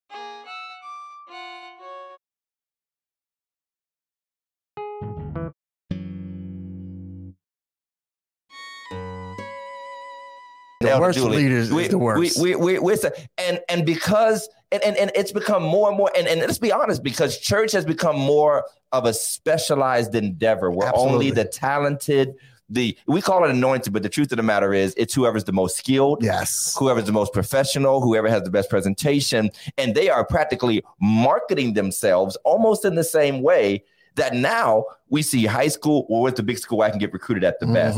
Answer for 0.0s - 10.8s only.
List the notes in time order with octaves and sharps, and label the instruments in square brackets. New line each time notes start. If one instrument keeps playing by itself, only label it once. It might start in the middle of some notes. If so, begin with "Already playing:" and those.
[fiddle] A#3 G#4
F#5 E6
D6
F4 F#5
F#4 C#5
[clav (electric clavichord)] G#4
[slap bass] G#2 B2 E3
G1 D#2 C#3
[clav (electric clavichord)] E3
[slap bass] F#2 E3 F#3
[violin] C#6 A#6
[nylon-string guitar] F#2 [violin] B5
[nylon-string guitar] C#5